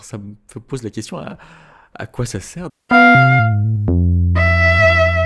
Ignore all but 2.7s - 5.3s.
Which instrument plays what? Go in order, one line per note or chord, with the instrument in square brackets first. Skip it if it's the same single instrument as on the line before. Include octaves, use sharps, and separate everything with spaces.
[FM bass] B3 [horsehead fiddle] F5
[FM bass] C3
A2
G#2
A2
G#2
F2
[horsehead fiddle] E5
[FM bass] G#2
F2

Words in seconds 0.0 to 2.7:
ça me pose la question à, à quoi ça sert